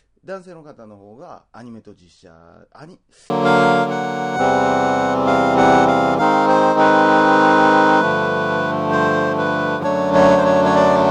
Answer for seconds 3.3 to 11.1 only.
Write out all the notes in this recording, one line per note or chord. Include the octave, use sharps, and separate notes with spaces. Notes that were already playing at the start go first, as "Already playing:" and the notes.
Already playing: D3 F#3 A#3
F5
F#5
E2 C3 E3 G3 C4
F5
F#5
F5
D#3 G#3 C4 D#4 F5
C5
B4
G2 D3 F3 A3
C5
B4
F#2 D3 F#3 A3 D4 C#5
C#5
C5
C#5
C#5
D5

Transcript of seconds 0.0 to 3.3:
男性の方の方がアニメと実写、アニ、